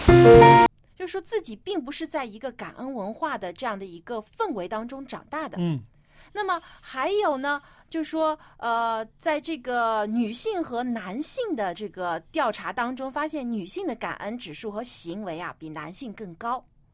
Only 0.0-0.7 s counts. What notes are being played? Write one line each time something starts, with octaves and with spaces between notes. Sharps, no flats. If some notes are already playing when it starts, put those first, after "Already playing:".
C3 F4
A#3
C#3
A#4